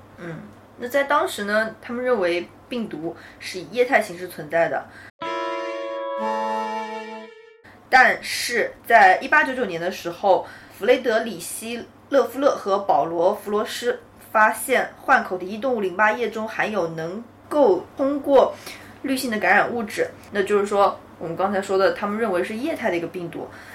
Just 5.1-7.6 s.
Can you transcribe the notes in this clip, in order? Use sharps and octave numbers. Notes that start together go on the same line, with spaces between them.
E4 F4 A#4 C#5
A3 A4 A#4